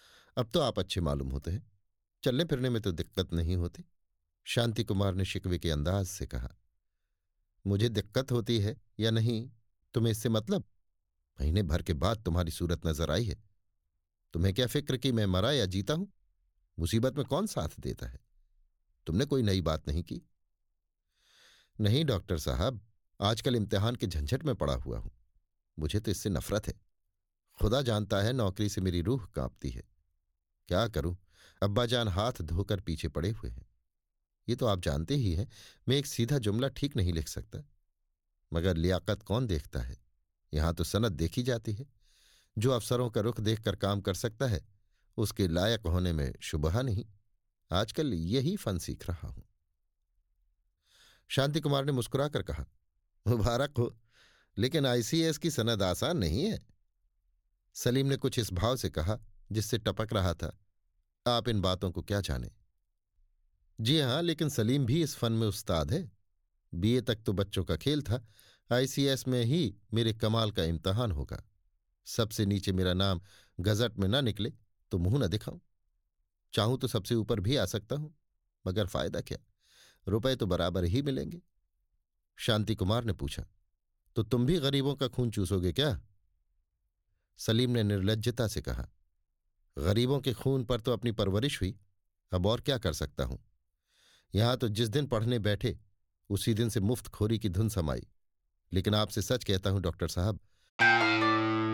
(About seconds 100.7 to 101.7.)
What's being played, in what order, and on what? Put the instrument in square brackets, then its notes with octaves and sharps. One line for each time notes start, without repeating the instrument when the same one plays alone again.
[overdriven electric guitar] A#2 [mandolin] G5
[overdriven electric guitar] A2 [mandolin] F5
[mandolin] D5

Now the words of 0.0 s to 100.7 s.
अब तो आप अच्छे मालूम होते हैं। चलने फिरने में तो दिक्कत नहीं होती। शांति कुमार ने शिकवे के अंदाज से कहा, मुझे दिक्कत होती है या नहीं? तुम्हें इससे मतलब? महीने भर के बाद तुम्हारी सूरत नज़र आई है। तुम्हें क्या फ़िक्र कि मैं मरा या जीता हूँ? मुसीबत में कौन साथ देता है? तुमने कोई नई बात नहीं की? नहीं, डॉक्टर साहब, आजकल इम्तिहान के झंझट में पड़ा हुआ हूँ। मुझे तो इससे नफरत है। खुदा जानता है नौकरी से मेरी रूह कांपती है। क्या करूँ? अब्बाजान हाथ धोकर पीछे पड़े हुए हैं। ये तो आप जानते ही हैं, मैं एक सीधा जुमला ठीक नहीं लिख सकता। मगर लियाकत कौन देखता है? यहाँ तो सनत देखी जाती है। जो अफसरों का रुख देखकर काम कर सकता है, उसके लायक होने में शुबहा नहीं। आजकल यही फन सीख रहा हूँ। शांति कुमार ने मुस्कुराकर कहा, मुबारक हो, लेकिन आईसीएस की सनद आसान नहीं है। सलीम ने कुछ इस भाव से कहा, जिससे टपक रहा था। आप इन बातों को क्या जाने? जी हाँ, लेकिन सलीम भी इस फन में उस्ताद है। बीए तक तो बच्चों का खेल था। आईसीएस में ही मेरे कमाल का इम्तहान होगा। सबसे नीचे मेरा नाम गजट में ना निकले तो मुँह न दिखाऊँ। चाहूँ तो सबसे ऊपर भी आ सकता हूँ, मगर फ़ायदा क्या? रुपए तो बराबर ही मिलेंगे। शांति कुमार ने पूछा तो तुम भी गरीबों का खून चूसोगे क्या? सलीम ने निर्लजता से कहा गरीबों के खून पर तो अपनी परवरिश हुई। अब और क्या कर सकता हूँ? यहाँ तो जिस दिन पढ़ने बैठे, उसी दिन से मुफ़्त खोरी की धुन समाई। लेकिन आपसे सच कहता हूँ, डॉक्टर साहब,